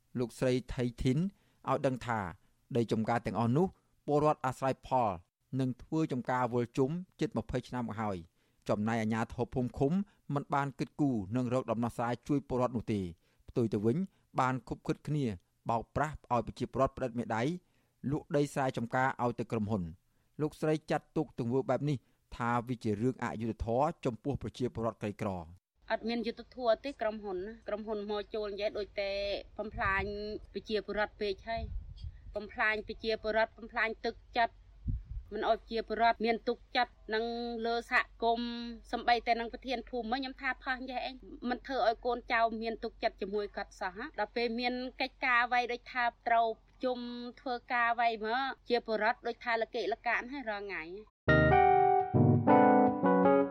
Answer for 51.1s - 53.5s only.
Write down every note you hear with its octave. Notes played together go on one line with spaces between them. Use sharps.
D#2 C3 D#3 D#5 F6 A#6
G4 F#5 G5
G#2 B2 D3 A#3
G#3 C4 D4 A4 B4 F#5
F#3 C#4 F#4 B4
C#4 G#4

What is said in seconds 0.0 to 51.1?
លោកស្រីថៃធីនឲ្យដឹងថាដីចំការទាំងអស់នោះពលរដ្ឋអាស្រ័យផលនឹងធ្វើចំការវល់ជុំ ជិត20ឆ្នាំមកហើយ ចំណែកអាជ្ញាធរភូមិឃុំមិនបានគិតគូរនឹងរកដំណោះស្រាយជួយពលរដ្ឋនោះទេផ្ទុយទៅវិញបានគប់គិតគ្នាបោកប្រាស់ឲ្យប្រជាពលរដ្ឋផ្តិតមេដៃលក់ដីស្រែចម្ការឲ្យទៅក្រុមហ៊ុនលោកស្រីចាត់ទុកទង្វើបែបនេះថាវាជារឿងអយុត្តិធម៌ចំពោះប្រជាពលរដ្ឋក្រីក្រអត់មានយុទ្ធធัวទេក្រុមហ៊ុនក្រុមហ៊ុនមកចូលនិយាយដូចតែបំផ្លាញប្រជាពលរដ្ឋពេកហើយបំផ្លាញប្រជាពលរដ្ឋបំផ្លាញទឹកចិត្តមិនអោយជាបរដ្ឋមានទុកចិត្តនឹងលើសហគមន៍សំបីតែនឹងប្រធានភូមិខ្ញុំថាផោះចេះអីមិនធ្វើឲ្យកូនចៅមានទុកចិត្តជាមួយគាត់សោះដល់ពេលមានកិច្ចការអ្វីដូចថាត្រូវជុំធ្វើការអ្វីមកជាបរដ្ឋដូចថាលកិលកានហើយរងថ្ងៃ